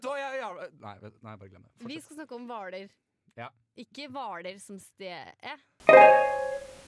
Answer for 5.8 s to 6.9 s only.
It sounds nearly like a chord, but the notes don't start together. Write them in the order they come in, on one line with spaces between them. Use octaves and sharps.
D#5 C5 G#5 C#5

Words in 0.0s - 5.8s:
snakke, hva, jeg, jeg, nei, nei, bare glem det. vi skal snakke om hvaler. Ja. Ikke Hvaler som sted,